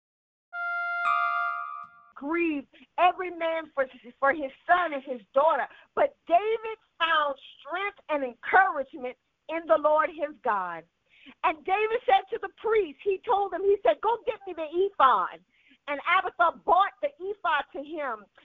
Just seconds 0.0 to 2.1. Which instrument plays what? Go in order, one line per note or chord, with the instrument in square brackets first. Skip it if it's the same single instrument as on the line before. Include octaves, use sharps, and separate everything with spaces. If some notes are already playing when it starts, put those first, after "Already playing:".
[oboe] F5
[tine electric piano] D6 D#6